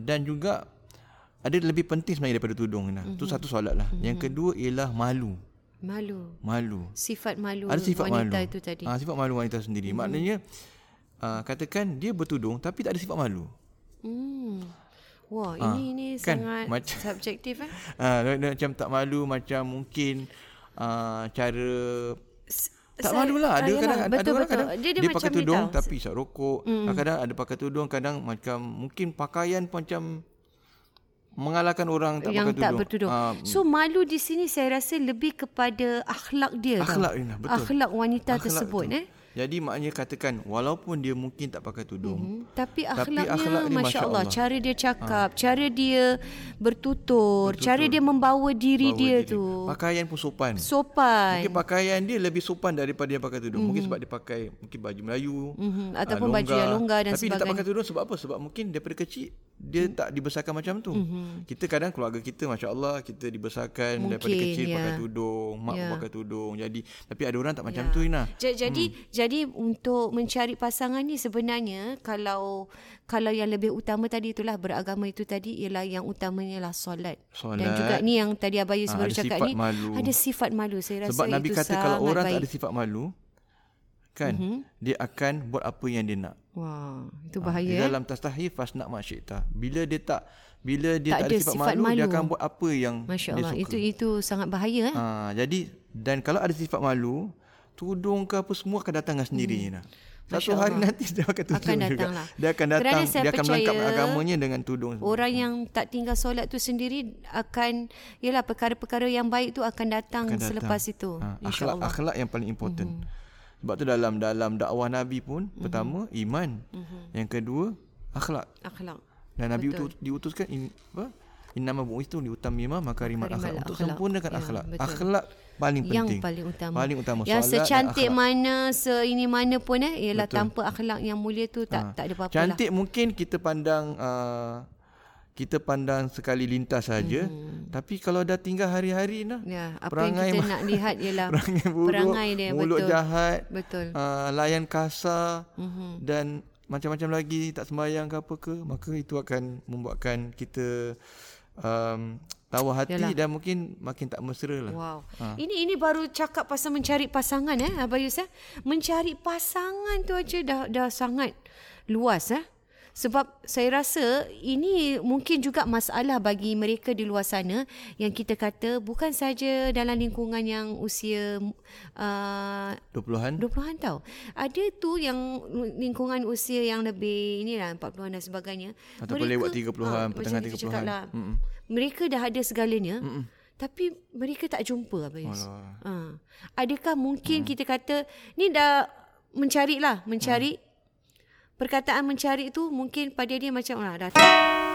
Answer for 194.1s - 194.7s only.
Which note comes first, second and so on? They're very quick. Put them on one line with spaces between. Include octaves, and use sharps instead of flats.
D#4 E5 F#4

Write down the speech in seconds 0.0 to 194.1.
dan juga ada lebih penting sebenarnya daripada tudung nah. Mm-hmm. Tu satu solat lah. Mm-hmm. Yang kedua ialah malu. Malu. Malu. Sifat malu ada sifat wanita malu. itu tadi. Ah ha, sifat malu wanita sendiri. Mm-hmm. Maknanya uh, katakan dia bertudung tapi tak ada sifat malu. Hmm. Wah, ha, ini ini kan, sangat macam, subjektif eh. Ah, ha, macam tak malu macam mungkin uh, cara tak malu lah Ada kadang betul, ada orang kadang Dia, dia, dia pakai tudung dia Tapi isap rokok mm. Kadang ada pakai tudung Kadang macam Mungkin pakaian macam Mengalahkan orang tak yang pakai tudung. tak bertudung. Uh, so malu di sini saya rasa lebih kepada akhlak dia. Akhlak ini betul. Akhlak wanita akhlak tersebut betul. eh. Jadi maknanya katakan walaupun dia mungkin tak pakai tudung mm-hmm. tapi akhlaknya akhlak masya-Allah cara dia cakap, ha. cara dia bertutur, Bertutur. cara dia membawa diri Bawa dia diri. tu. Pakaian pun sopan. Sopan. Mungkin pakaian dia lebih sopan daripada dia pakai tudung. Mm-hmm. Mungkin sebab dia pakai mungkin baju Melayu mm-hmm. ataupun uh, baju yang longgar dan tapi sebagainya. Tapi dia tak pakai tudung sebab apa? Sebab mungkin daripada kecil dia tak dibesarkan macam tu. Mm-hmm. Kita kadang keluarga kita masya-Allah kita dibesarkan Mungkin, daripada kecil yeah. pakai tudung, mak yeah. pakai tudung. Jadi tapi ada orang tak macam yeah. tu Ina. Jadi hmm. jadi untuk mencari pasangan ni sebenarnya kalau kalau yang lebih utama tadi itulah beragama itu tadi ialah yang utamanya lah solat. solat. Dan juga ni yang tadi Abayus ha, baru cakap ni malu. ada sifat malu. Saya rasa Sebab Nabi itu kata kalau orang baik. tak ada sifat malu kan mm-hmm. dia akan buat apa yang dia nak. Wah, itu ah, bahaya. Ha, dalam tastahi fasna masyita. Bila dia tak bila dia tak, tak ada sifat, sifat malu, malu, dia akan buat apa yang Masya Allah, dia suka. Itu itu sangat bahaya eh. Ha, jadi dan kalau ada sifat malu, tudung ke apa semua akan datang dengan sendirinya. Hmm. Satu hari nanti dia akan tudung akan juga. Lah. Dia akan datang, dia akan melengkap agamanya dengan tudung. Orang yang tak tinggal solat tu sendiri akan ialah perkara-perkara yang baik tu akan datang, akan datang. selepas itu. Ha, akhlak, akhlak yang paling important. Hmm. Sebab tu dalam dalam dakwah Nabi pun mm-hmm. pertama iman. Mm-hmm. Yang kedua akhlak. Akhlak. Dan Nabi utus, diutuskan in, apa? Innama bu'istu li utammima makarimal akhlak. Untuk sempurnakan ya, akhlak. Betul. Akhlak paling penting. Yang paling utama. Paling utama. Yang secantik mana, se ini mana pun eh ialah betul. tanpa akhlak yang mulia tu tak ha. tak ada apa-apa Cantik lah. mungkin kita pandang uh, kita pandang sekali lintas saja hmm. tapi kalau dah tinggal hari-hari nah ya apa perangai yang kita nak lihat ialah perangai buruk perangai dia mulut betul. jahat betul uh, layan kasar hmm. dan macam-macam lagi tak sembahyang ke apa ke maka itu akan membuatkan kita um, tawa hati Yalah. dan mungkin makin tak mesra lah. Wow. Ha. Ini ini baru cakap pasal mencari pasangan eh Abayus eh. Mencari pasangan tu aja dah dah sangat luas eh. Sebab saya rasa ini mungkin juga masalah bagi mereka di luar sana yang kita kata bukan saja dalam lingkungan yang usia uh, 20-an. 20-an tau. Ada tu yang lingkungan usia yang lebih inilah 40-an dan sebagainya. Ataupun lewat 30-an, ha, pertengahan 30-an. Lah, mereka dah ada segalanya. Mm-mm. Tapi mereka tak jumpa apa ya. Ha. Adakah mungkin hmm. kita kata ni dah mencari lah, mencari hmm perkataan mencari tu mungkin pada dia macam lah dah